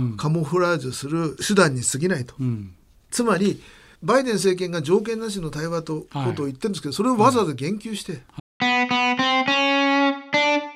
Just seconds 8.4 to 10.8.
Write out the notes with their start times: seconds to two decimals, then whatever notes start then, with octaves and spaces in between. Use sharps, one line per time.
8.62 B3
8.91 B3
9.19 C4
9.48 C#4
10.34 D4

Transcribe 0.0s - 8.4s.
カモフラージュする手段に過ぎないと。つまりバイデン政権が条件なしの対話とことを言ってるんですけど、それをわざわざ言及して、